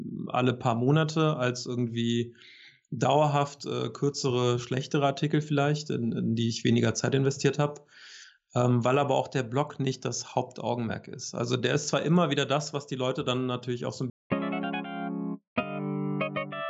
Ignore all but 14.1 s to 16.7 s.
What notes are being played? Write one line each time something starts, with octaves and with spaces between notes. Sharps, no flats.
F3 G#3 C#4 C#5 D#5
D5 E5
E5 F#5
F5 G5
F#5 G#5
F5 G5
D3 G3 B3 D#5 F5
C#5 D#5
C#5 D#5
D5 E5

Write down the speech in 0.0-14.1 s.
alle paar Monate als irgendwie dauerhaft äh, kürzere, schlechtere Artikel vielleicht, in, in die ich weniger Zeit investiert habe. Ähm, weil aber auch der Blog nicht das Hauptaugenmerk ist. Also der ist zwar immer wieder das, was die Leute dann natürlich auch so ein